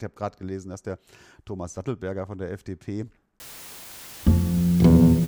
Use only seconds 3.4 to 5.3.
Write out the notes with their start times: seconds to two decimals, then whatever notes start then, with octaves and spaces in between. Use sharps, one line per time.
4.27 F2
4.80 D#1 E2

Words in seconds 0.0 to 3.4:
Ich habe gerade gelesen, dass der Thomas Sattelberger von der FDP